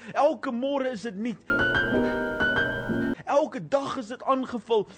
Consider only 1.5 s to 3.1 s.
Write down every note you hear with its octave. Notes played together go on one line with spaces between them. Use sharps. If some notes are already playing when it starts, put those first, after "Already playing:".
Already playing: A3 D4 F4 C5 F6
F#6
G6
B3 D#4 G4 A#4
F#6
G6
A#2 F3 A#3 C#4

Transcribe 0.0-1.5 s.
Elke môre is dit nuut.